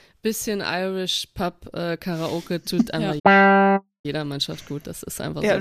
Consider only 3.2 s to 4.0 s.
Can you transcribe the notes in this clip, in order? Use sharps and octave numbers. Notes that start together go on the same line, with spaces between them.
G3